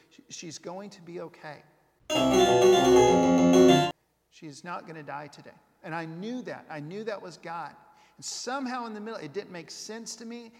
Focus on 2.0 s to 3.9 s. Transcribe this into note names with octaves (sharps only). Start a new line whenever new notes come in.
D#4
C2 E4
G3 F#4
F4
B2
G3 F#4
C2 F4
F#4
B2 G#4
F2
F2
F2
F2 F#4
D3 F4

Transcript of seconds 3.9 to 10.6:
She's not going to die today. And I knew that. I knew that was God. And somehow in the middle, it didn't make sense to me.